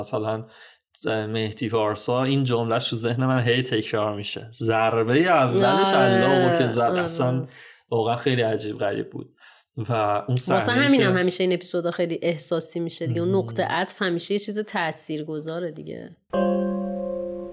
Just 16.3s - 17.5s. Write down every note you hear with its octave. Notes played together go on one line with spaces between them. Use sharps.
G3 F4 C5 C#5